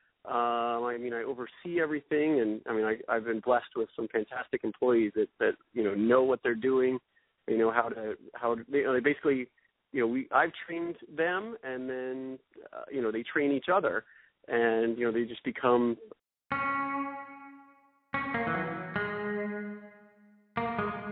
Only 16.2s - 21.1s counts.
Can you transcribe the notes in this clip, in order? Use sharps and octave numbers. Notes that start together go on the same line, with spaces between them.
C#4
C#4
A#3
E3
F#3
G#3
A#3
G#3